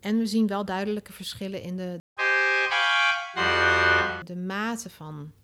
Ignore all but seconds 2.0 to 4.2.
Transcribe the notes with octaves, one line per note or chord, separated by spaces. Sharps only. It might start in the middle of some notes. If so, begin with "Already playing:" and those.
G4 C5 D#5 G#5
F5 G5 G#5 B5 C#6 D6
F2 G3 F#4 F#5 C6